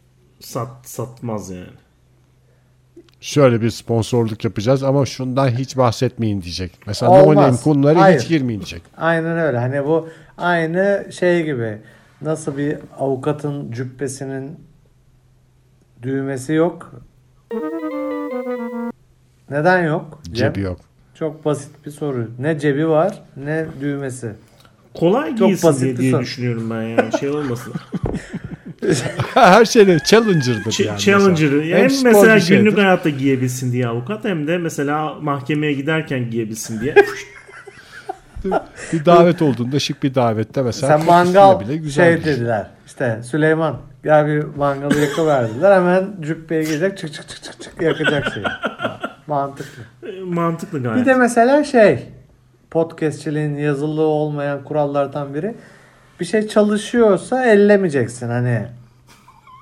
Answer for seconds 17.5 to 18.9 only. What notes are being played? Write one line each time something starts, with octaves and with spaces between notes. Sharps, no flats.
A3 A#4
D#4
E4
D#4 B4
D4 C5
B4
B3 C5
B3
B4
A#3
A#3